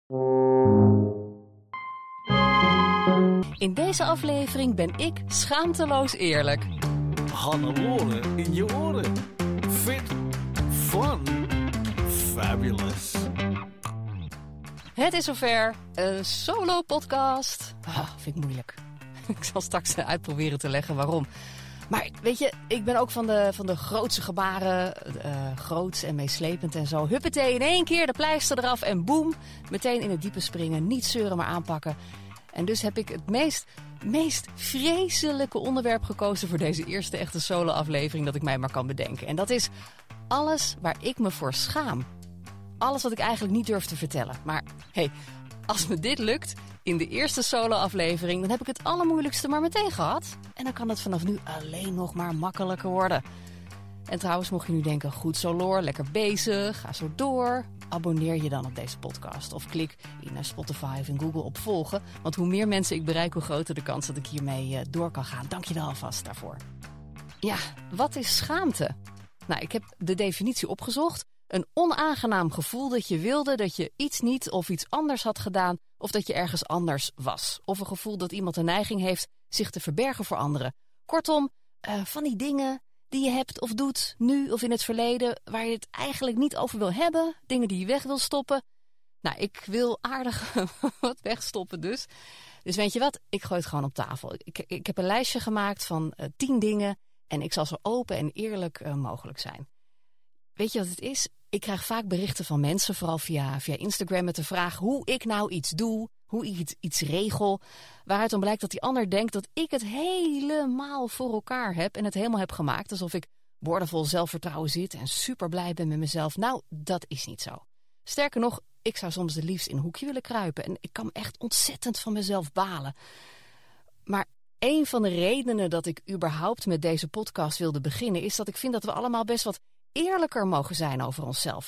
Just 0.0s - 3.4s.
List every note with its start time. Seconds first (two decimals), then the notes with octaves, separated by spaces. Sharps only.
0.13 C3
0.65 G#2
1.74 C6
2.30 C2 G#4 C#5 C6
2.62 F2 F#3
3.07 F#3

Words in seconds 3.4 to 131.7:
In deze aflevering ben ik schaamteloos eerlijk. Hannelore in je oren. Fit. Fun. Fabulous. Het is zover. Een solo podcast. Ah, vind ik moeilijk. Ik zal straks uitproberen te leggen waarom. Maar weet je, ik ben ook van de, van de grootste gebaren. Uh, groots en meeslepend en zo. Huppatee, in één keer de pleister eraf en boem. Meteen in het diepe springen. Niet zeuren, maar aanpakken. En dus heb ik het meest, meest vreselijke onderwerp gekozen voor deze eerste echte solo-aflevering dat ik mij maar kan bedenken. En dat is alles waar ik me voor schaam. Alles wat ik eigenlijk niet durf te vertellen. Maar hey, als me dit lukt in de eerste solo-aflevering, dan heb ik het allermoeilijkste maar meteen gehad. En dan kan het vanaf nu alleen nog maar makkelijker worden. En trouwens, mocht je nu denken, goed zo Loor, lekker bezig, ga zo door. Abonneer je dan op deze podcast. Of klik in Spotify of in Google op volgen. Want hoe meer mensen ik bereik, hoe groter de kans dat ik hiermee eh, door kan gaan. Dank je wel alvast daarvoor. Ja, wat is schaamte? Nou, ik heb de definitie opgezocht. Een onaangenaam gevoel dat je wilde dat je iets niet of iets anders had gedaan of dat je ergens anders was. Of een gevoel dat iemand een neiging heeft zich te verbergen voor anderen. Kortom, uh, van die dingen die je hebt of doet, nu of in het verleden, waar je het eigenlijk niet over wil hebben, dingen die je weg wil stoppen. Nou, ik wil aardig wat wegstoppen dus. Dus weet je wat, ik gooi het gewoon op tafel. Ik, ik heb een lijstje gemaakt van uh, tien dingen en ik zal zo open en eerlijk uh, mogelijk zijn. Weet je wat het is? Ik krijg vaak berichten van mensen, vooral via, via Instagram, met de vraag hoe ik nou iets doe, hoe ik iets, regel. Waaruit dan blijkt dat die ander denkt dat ik het helemaal voor elkaar heb en het helemaal heb gemaakt. Alsof ik boordevol zelfvertrouwen zit en super blij ben met mezelf. Nou, dat is niet zo. Sterker nog, ik zou soms de liefst in een hoekje willen kruipen. En ik kan echt ontzettend van mezelf balen. Maar een van de redenen dat ik überhaupt met deze podcast wilde beginnen, is dat ik vind dat we allemaal best wat eerlijker mogen zijn over onszelf.